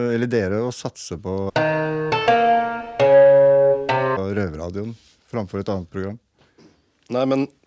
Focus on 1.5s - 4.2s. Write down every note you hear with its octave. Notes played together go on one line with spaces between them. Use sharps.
D#3
A4
A#3
C#3
C3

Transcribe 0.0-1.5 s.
eller dere, å satse på